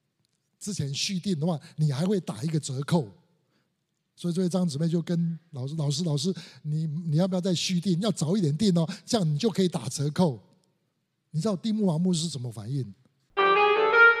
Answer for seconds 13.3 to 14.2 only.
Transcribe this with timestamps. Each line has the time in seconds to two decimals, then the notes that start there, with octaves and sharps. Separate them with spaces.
13.37 G2 D3 F3 G4
13.56 G#4
13.74 G2 D3 F3 A4
13.93 A#4